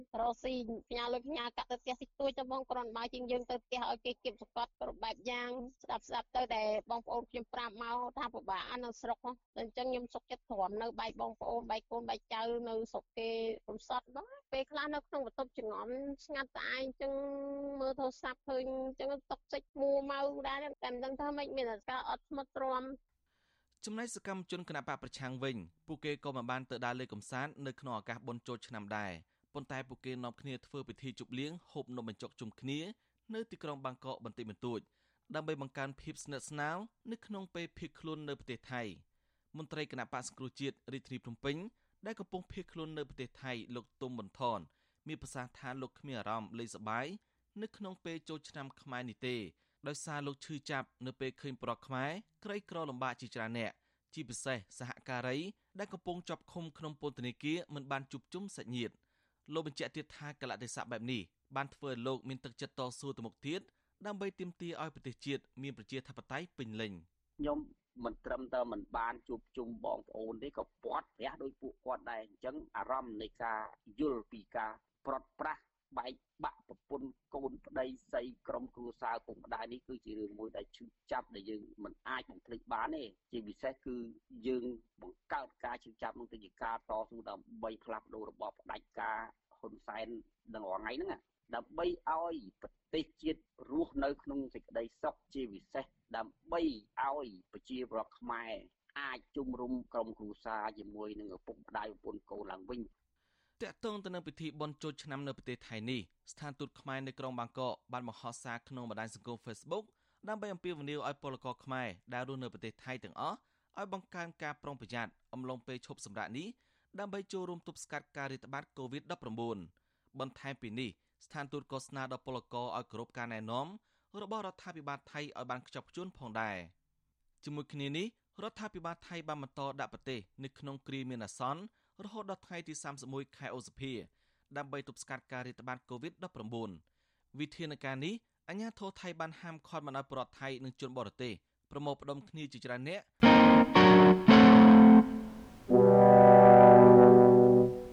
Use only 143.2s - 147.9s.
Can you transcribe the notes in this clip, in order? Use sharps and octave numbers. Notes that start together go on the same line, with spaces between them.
A#3 C4 D#4
F#3 D4 F#4 A#4 C#5
A3 C4 A4 C5 C#5 F#5
B2 G3